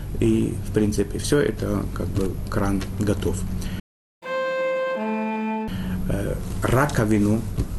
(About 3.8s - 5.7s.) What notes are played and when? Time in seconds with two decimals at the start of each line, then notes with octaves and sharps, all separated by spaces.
4.24 C5
4.97 A3